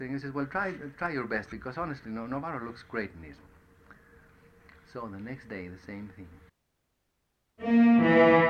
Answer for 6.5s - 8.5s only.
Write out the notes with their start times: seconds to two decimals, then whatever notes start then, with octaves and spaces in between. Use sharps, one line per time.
7.63 A#3
8.03 E3